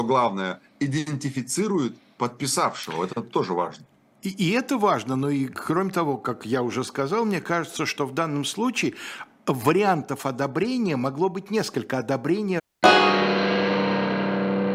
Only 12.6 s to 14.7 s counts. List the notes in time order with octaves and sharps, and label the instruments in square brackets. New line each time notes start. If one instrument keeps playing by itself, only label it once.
[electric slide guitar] G2 A#3 [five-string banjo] F#4 G#4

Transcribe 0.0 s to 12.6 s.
главное, идентифицирует подписавшего. Это тоже важно. И, и это важно, но и кроме того, как я уже сказал, мне кажется, что в данном случае вариантов одобрения могло быть несколько, одобрения